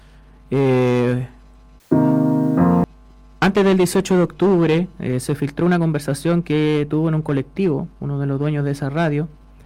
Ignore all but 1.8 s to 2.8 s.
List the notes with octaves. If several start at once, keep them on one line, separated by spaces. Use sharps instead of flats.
C3 D#3 A#3
F2 F3 A#3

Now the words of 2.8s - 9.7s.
antes del 18 de octubre eh, se filtró una conversación que tuvo en un colectivo, uno de los dueños de esa radio,